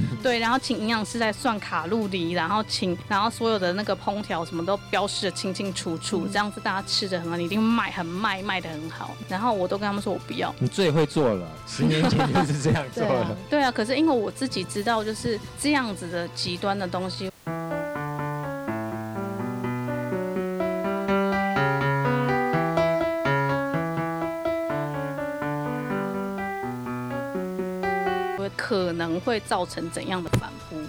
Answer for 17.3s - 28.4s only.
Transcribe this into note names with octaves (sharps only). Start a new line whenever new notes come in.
E3
D4
D3
D3
C#4
A2
A2
G3
B2
B2
D4
F#3
F#3
E4
G3
G3
G4
C#3
C#3
B3
G4
E3
E4
E4
C#3
C#4
E3
E3
E4
E4
D3
C#4
D4
D3
B3
G3
G3
G4
B2
B2
C#4
F#3
F#3
G4
F#4